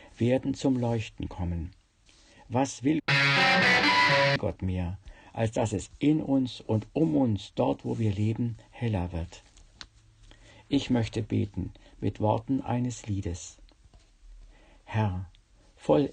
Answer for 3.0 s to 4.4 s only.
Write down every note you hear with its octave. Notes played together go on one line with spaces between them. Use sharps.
C#3
F#3 C4
C2 B3
D4 B5
C#3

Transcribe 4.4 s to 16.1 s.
Gott mehr, als dass es in uns und um uns, dort wo wir leben, heller wird. Ich möchte beten mit Worten eines Liedes. Herr, voll